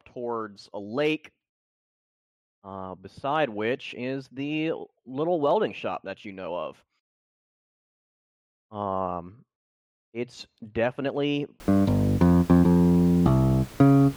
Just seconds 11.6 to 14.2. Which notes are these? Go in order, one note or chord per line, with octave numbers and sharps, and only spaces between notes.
G2
G1
F2
F2
F2
C2
C#3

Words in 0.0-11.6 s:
towards a lake. Uh, beside which is the little welding shop that you know of. Um, it's definitely